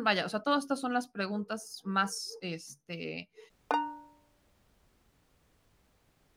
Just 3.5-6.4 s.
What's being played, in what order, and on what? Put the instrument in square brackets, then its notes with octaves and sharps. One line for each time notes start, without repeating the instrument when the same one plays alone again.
[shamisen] D4 A#5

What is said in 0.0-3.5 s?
Vaya, o sea, todas estas son las preguntas más, este,